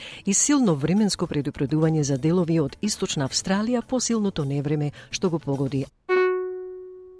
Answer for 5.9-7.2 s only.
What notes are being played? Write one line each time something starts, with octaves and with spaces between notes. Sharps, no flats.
F#4